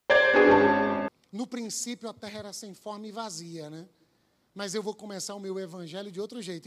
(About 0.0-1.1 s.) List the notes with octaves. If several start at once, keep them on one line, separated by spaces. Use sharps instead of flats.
C5 D5 G6 G#6
B3 D4 F#4 G#4
G#1 C#4 A5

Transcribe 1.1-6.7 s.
no princípio a terra era sem forma e vazia, né? Mas eu vou começar o meu evangelho de outro jeito.